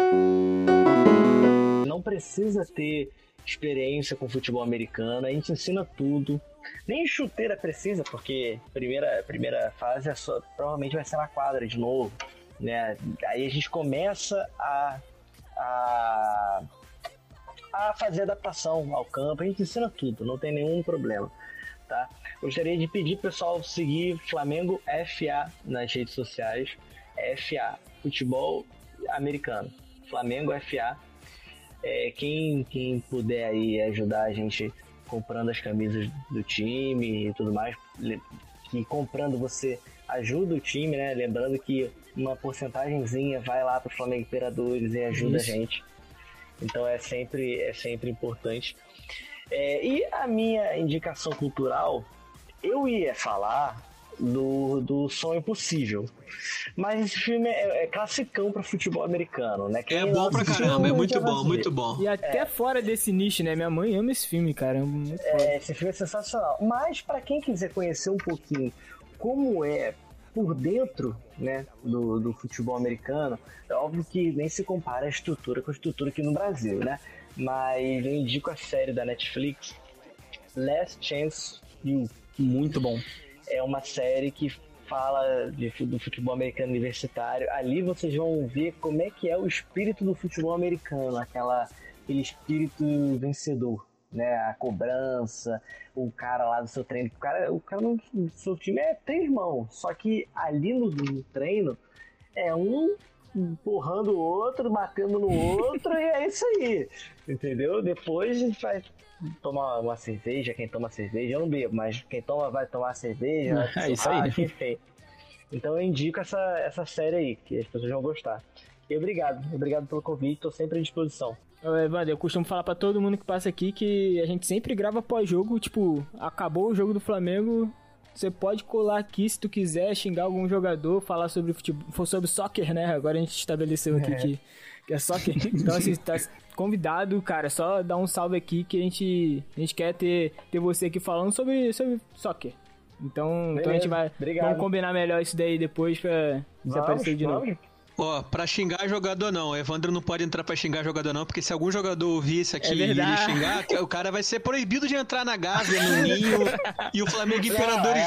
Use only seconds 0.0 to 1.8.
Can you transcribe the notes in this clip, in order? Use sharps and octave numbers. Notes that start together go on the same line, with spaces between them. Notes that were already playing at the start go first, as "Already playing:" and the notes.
Already playing: F#4
F#2
F#4
C#3 E4
B2
A2 G#3
B2
B3